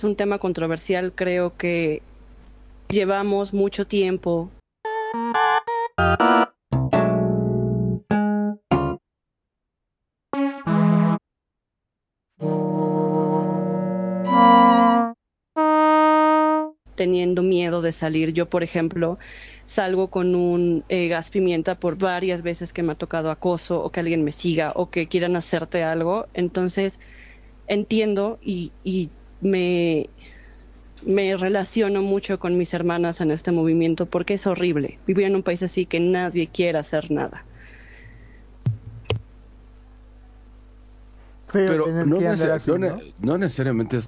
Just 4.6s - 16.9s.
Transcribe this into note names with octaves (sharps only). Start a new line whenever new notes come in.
A4
A#3
A4 F#5 G#5 A5 C6 D6
A#4
F2 G4 D#5 F5
A#3 B3 E4 F4 D5 F#5
C2
B1 F#3 G#3 A3 D4 E5
G#3
D2 C#3 G3 F4
C#4
E3 G#3
A#2 D#3 F#3
A#3 C4 B5
D#4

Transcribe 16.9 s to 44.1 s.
teniendo miedo de salir. Yo, por ejemplo, salgo con un eh, gas pimienta por varias veces que me ha tocado acoso o que alguien me siga o que quieran hacerte algo. Entonces, entiendo y, y me, me relaciono mucho con mis hermanas en este movimiento porque es horrible vivir en un país así que nadie quiere hacer nada. Feo Pero tener no, que andar nece- así, no ne- ¿no? no necesariamente es